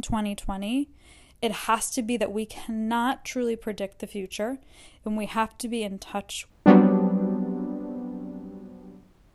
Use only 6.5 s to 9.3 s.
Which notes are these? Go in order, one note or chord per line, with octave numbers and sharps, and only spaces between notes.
F#3 G3 B3 C4 D4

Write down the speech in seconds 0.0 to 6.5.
2020, it has to be that we cannot truly predict the future and we have to be in touch